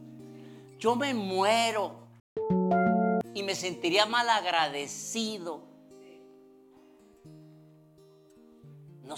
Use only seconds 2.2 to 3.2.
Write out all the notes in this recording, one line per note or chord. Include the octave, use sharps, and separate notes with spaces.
A4
F#3
F5
A3